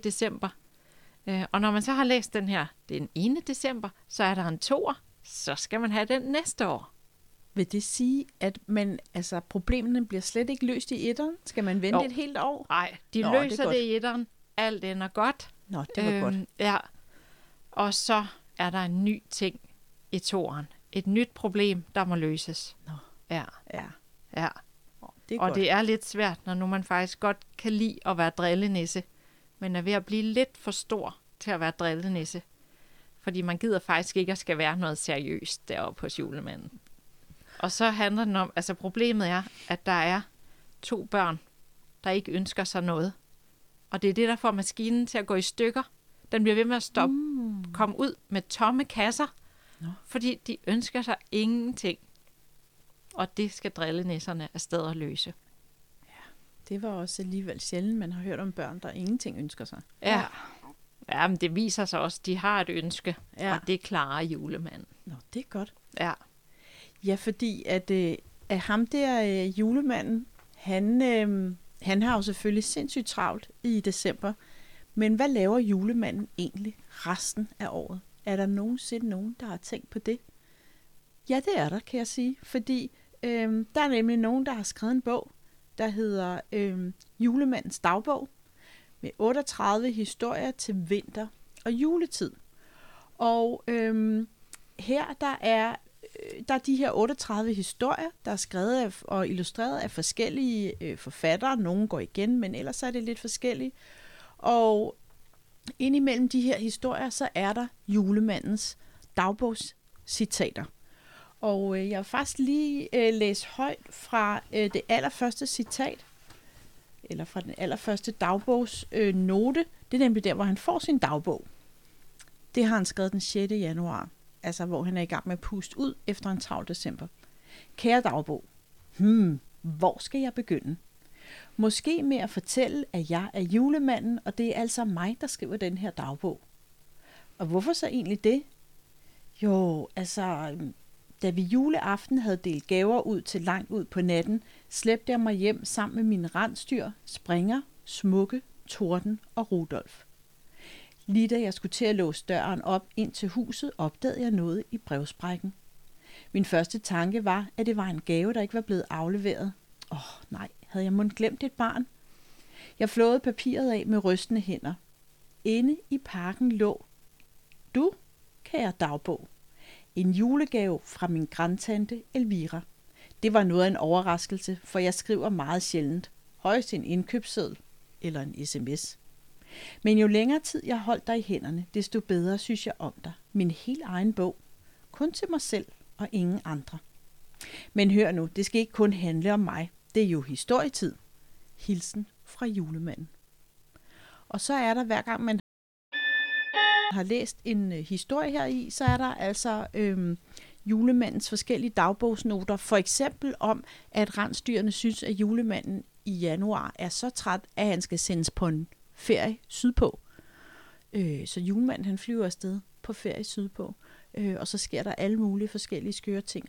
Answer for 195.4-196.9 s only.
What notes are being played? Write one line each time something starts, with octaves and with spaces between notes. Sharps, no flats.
A6 D#7
G#4 A6 A#6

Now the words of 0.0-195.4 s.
december. Øh, og når man så har læst den her den 1. december, så er der en toer, så skal man have den næste år. Vil det sige, at man, altså, problemerne bliver slet ikke løst i etteren? Skal man vente jo. et helt år? Nej, de Nå, løser det, det i etteren. Alt ender godt. Nå, det var øhm, godt. Ja. Og så er der en ny ting i toeren. Et nyt problem, der må løses. Nå. Ja. Ja. Ja. Det er og godt. det er lidt svært, når nu man faktisk godt kan lide at være drillenisse, men er ved at blive lidt for stor til at være drillenisse. Fordi man gider faktisk ikke at skal være noget seriøst deroppe hos julemanden. Og så handler den om, altså problemet er, at der er to børn, der ikke ønsker sig noget. Og det er det, der får maskinen til at gå i stykker. Den bliver ved med at stoppe, mm. komme ud med tomme kasser, Nå. fordi de ønsker sig ingenting. Og det skal drillenisserne afsted og løse. Det var også alligevel sjældent, man har hørt om børn, der ingenting ønsker sig. Ja. Ja, men det viser sig også, at de har et ønske, Ja. og det klarer julemanden. Nå, det er godt. Ja. Ja, fordi at, øh, at ham der øh, julemanden, han, øh, han har jo selvfølgelig sindssygt travlt i december. Men hvad laver julemanden egentlig resten af året? Er der nogensinde nogen, der har tænkt på det? Ja, det er der, kan jeg sige. Fordi øh, der er nemlig nogen, der har skrevet en bog, der hedder øh, Julemandens dagbog, med 38 historier til vinter og juletid. Og øhm, her der er øh, der er de her 38 historier, der er skrevet af, og illustreret af forskellige øh, forfattere. Nogle går igen, men ellers er det lidt forskellige. Og indimellem de her historier, så er der julemandens dagbogscitater. Og øh, jeg vil faktisk lige øh, læse højt fra øh, det allerførste citat, eller fra den allerførste dagbogsnote. Øh, note. det er nemlig der, hvor han får sin dagbog. Det har han skrevet den 6. januar, altså hvor han er i gang med at puste ud efter en travl december. Kære dagbog, hmm, hvor skal jeg begynde? Måske med at fortælle, at jeg er julemanden, og det er altså mig, der skriver den her dagbog. Og hvorfor så egentlig det? Jo, altså, da vi juleaften havde delt gaver ud til langt ud på natten, slæbte jeg mig hjem sammen med mine rensdyr, Springer, Smukke, Torden og Rudolf. Lige da jeg skulle til at låse døren op ind til huset, opdagede jeg noget i brevsprækken. Min første tanke var, at det var en gave, der ikke var blevet afleveret. Åh, oh, nej, havde jeg mundt glemt et barn? Jeg flåede papiret af med rystende hænder. Inde i parken lå du, kære dagbog. En julegave fra min grandtante Elvira. Det var noget af en overraskelse, for jeg skriver meget sjældent. Højst en indkøbsseddel eller en sms. Men jo længere tid jeg holdt dig i hænderne, desto bedre synes jeg om dig. Min helt egen bog. Kun til mig selv og ingen andre. Men hør nu, det skal ikke kun handle om mig. Det er jo historietid. Hilsen fra julemanden. Og så er der, hver gang man